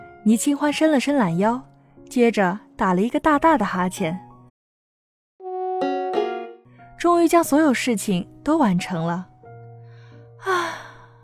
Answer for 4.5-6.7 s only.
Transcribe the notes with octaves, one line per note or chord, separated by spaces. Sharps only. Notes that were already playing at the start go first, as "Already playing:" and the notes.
F#4
C#4
A#3 F4 G#4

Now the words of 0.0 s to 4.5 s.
倪清欢伸了伸懒腰，接着打了一个大大的哈欠，